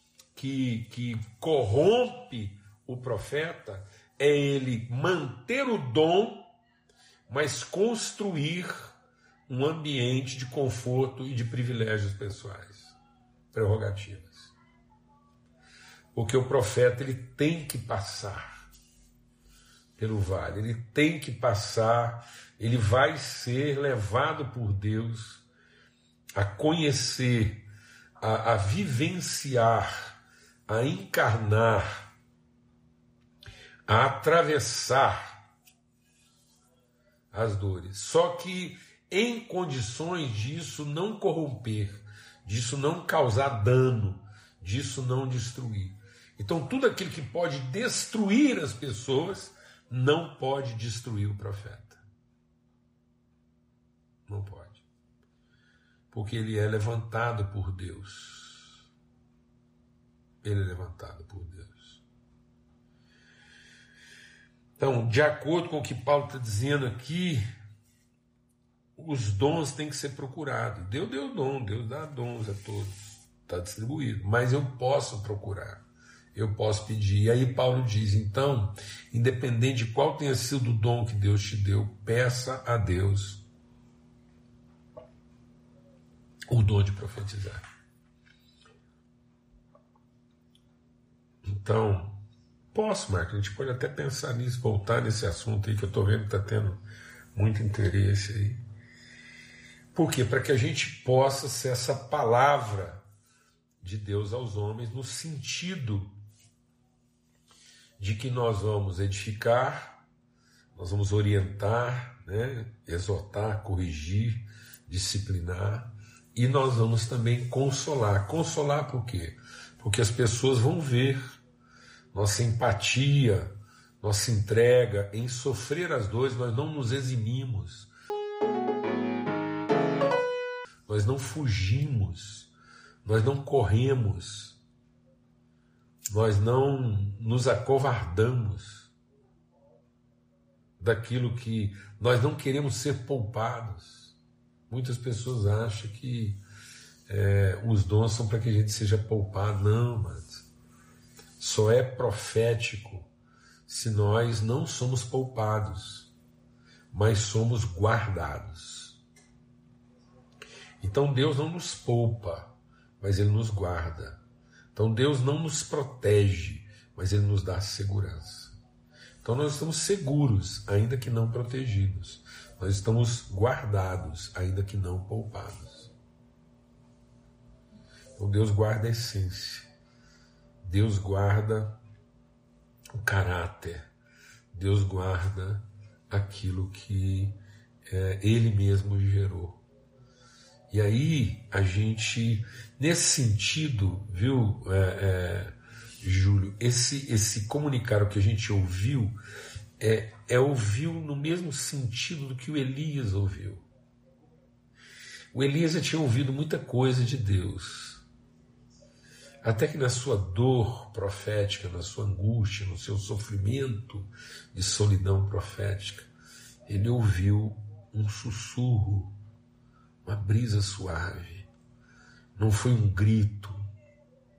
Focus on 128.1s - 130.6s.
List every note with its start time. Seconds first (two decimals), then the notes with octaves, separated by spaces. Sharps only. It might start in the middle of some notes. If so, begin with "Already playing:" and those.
Already playing: G#4
128.41 B2 A3 G#4
128.54 F#4
128.68 G#4
128.83 A2 F#3 B3
129.26 G#2 D#3 G#3
129.69 D#2 C#3 E3 G#3 A4
130.01 C#5
130.11 B4